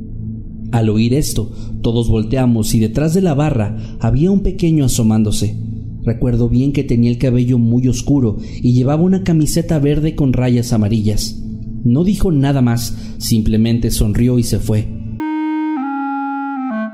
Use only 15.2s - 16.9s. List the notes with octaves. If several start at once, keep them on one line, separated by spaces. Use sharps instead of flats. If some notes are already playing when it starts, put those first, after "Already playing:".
Already playing: D#4
C4
C#4
C4
A3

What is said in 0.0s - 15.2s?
Al oír esto, todos volteamos y detrás de la barra había un pequeño asomándose. Recuerdo bien que tenía el cabello muy oscuro y llevaba una camiseta verde con rayas amarillas. No dijo nada más, simplemente sonrió y se fue.